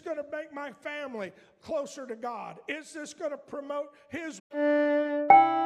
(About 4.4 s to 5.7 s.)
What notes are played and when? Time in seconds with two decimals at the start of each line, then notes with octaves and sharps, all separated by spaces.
4.55 D4
5.30 E4 G5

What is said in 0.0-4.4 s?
going to make my family closer to God? Is this going to promote His